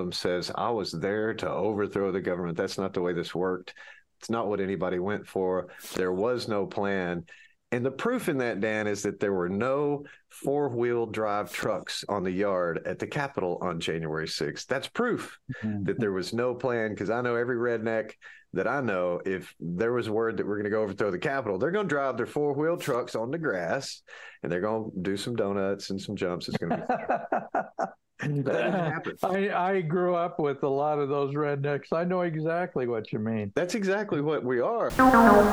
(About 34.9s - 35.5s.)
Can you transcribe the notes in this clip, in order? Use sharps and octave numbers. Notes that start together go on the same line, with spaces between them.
C4
A#3
G#3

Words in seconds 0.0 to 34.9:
them says, I was there to overthrow the government. That's not the way this worked. It's not what anybody went for. There was no plan. And the proof in that, Dan, is that there were no four wheel drive trucks on the yard at the Capitol on January 6th. That's proof Mm-hmm. that there was no plan because I know every redneck that I know, if there was word that we're going to go overthrow the Capitol, they're going to drive their four wheel trucks on the grass and they're going to do some donuts and some jumps. It's going to be. I, I grew up with a lot of those rednecks. I know exactly what you mean. That's exactly what we are.